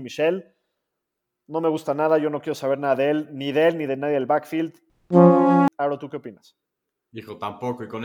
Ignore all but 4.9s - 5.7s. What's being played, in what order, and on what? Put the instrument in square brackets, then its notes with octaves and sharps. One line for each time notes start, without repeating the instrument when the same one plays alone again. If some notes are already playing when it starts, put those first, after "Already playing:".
[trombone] F3 [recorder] C#4